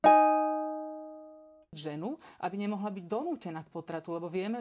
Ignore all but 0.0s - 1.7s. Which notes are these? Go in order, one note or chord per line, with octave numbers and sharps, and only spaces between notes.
D#4 G#5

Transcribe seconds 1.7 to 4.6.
ženu, aby nemohla byť donútená k potratu, lebo vieme,